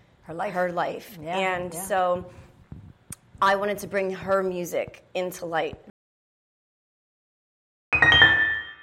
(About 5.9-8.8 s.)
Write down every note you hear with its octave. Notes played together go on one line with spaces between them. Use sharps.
D#7
A#6
G7
A6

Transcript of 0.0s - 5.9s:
her life. Her life. Yeah, and so I wanted to bring her music into light, mm-hmm.